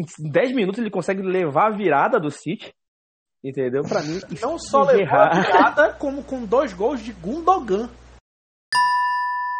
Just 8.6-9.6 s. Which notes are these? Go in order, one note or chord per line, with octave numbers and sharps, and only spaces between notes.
B5 A6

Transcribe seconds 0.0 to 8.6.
10 minutos ele consegue levar a virada do City. Entendeu? Pra mim, não só levou a virada, como com dois gols de Gundogan.